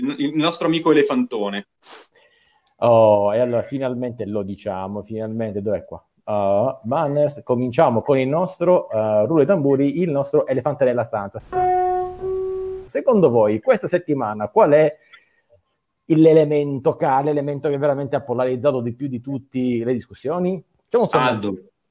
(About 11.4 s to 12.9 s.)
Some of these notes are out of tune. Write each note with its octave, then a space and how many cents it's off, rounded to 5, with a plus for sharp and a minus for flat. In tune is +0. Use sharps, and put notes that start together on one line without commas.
F#4 -25
F#4 +35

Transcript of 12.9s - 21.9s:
Secondo voi, questa settimana, qual è l'elemento K, l'elemento che veramente ha polarizzato di più di tutte le discussioni? Aldo.